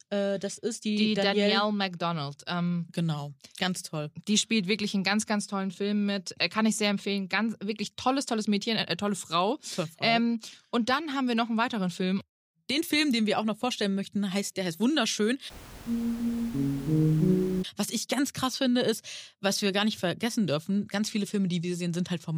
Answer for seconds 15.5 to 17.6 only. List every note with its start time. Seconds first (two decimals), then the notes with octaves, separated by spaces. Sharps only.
15.87 A#3
16.20 A#3
16.54 C#3
16.87 D#3
17.21 F#3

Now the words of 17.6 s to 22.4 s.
Was ich ganz krass finde, ist, was wir gar nicht vergessen dürfen, ganz viele Filme, die wir sehen, sind halt von